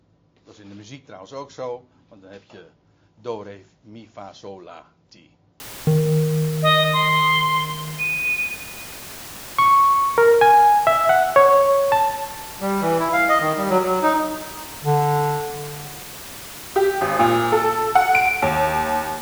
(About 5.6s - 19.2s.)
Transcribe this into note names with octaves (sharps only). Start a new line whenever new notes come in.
D#3
D#5
C6
D#7
C#6
A#4
G#5
E5
F#5
C#5
A5
G3
E3
E4
F5
D#5
D#3
G3
F#3
F#3
D#4
D3
G4
G#1
A#2
A4
F#5
D7
D#2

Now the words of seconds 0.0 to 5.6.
Dat is in de muziek trouwens ook zo. Want dan heb je do, re, mi, fa, sol, la, ti.